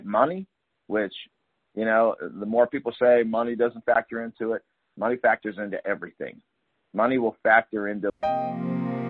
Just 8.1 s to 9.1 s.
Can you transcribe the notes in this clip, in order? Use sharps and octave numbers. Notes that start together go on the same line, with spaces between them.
C3 F3 A#3 D#5 G5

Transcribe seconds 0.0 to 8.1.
money, which, you know, the more people say money doesn't factor into it, money factors into everything money will factor into